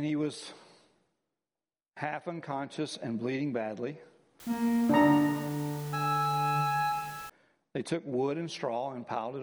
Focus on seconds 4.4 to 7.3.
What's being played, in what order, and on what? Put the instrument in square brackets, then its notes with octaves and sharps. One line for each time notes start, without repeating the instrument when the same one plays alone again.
[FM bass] A#3
[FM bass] D3 [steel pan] D4 A#5
[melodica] G#5 E6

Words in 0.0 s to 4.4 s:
he was half unconscious and bleeding badly,